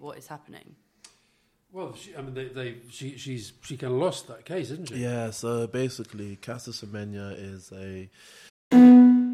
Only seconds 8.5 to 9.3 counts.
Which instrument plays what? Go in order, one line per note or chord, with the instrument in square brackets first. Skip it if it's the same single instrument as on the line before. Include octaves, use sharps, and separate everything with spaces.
[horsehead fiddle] B3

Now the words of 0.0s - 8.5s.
What is happening? Well, she, I mean, they, they she she's she kind of lost that case, isn't she? Yeah, so basically, Caster Semenya is a